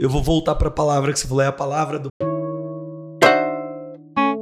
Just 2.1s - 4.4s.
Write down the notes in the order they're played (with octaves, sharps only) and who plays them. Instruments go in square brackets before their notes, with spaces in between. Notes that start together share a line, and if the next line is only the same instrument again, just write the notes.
[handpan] D#3 E4 C#5
[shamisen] D4 D#4 F#4 [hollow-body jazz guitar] C5 E5
[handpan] A3 [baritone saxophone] C#4